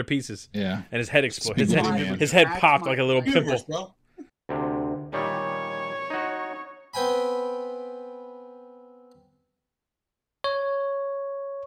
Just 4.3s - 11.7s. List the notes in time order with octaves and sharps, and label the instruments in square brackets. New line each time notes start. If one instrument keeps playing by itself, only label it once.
[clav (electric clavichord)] D2 C3
[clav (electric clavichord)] A#2 D#3 G3 [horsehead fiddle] C#5
[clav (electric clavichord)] D#4 F#4
[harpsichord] B3 C4 G5 G#5 B5
[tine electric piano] C#5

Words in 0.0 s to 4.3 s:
to pieces, yeah. and his head exploded. His head, Man. his head That's popped my- like a little Universe, pimple. bro.